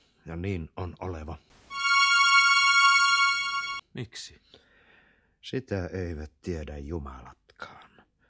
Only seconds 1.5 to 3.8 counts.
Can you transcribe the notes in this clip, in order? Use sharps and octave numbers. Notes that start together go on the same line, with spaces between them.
C#6 F6